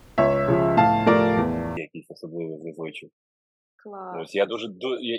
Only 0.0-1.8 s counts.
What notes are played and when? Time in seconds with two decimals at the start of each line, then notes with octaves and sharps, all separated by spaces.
0.18 C#2 C#5 E5
0.48 C#3 F3
0.77 A2 F5 A5
1.06 F3 A3 A#4 D5
1.37 E2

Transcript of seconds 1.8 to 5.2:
якийсь особливий зв'язочок. Клас. Ось я дуже я,